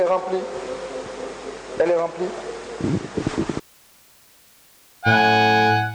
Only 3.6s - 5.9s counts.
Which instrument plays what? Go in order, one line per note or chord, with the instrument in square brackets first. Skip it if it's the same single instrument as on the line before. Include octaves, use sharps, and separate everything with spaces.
[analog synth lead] A2 [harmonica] F#5 G#5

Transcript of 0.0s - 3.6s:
remplie. Elle est remplie.